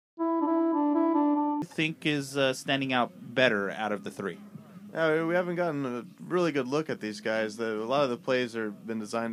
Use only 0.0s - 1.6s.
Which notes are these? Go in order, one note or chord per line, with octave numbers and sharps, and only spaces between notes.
E4
D4
E4
D4
E4
D4
D4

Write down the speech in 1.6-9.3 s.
think is uh, standing out better out of the three? Yeah, we haven't gotten a really good look at these guys. The, a lot of the plays have been designed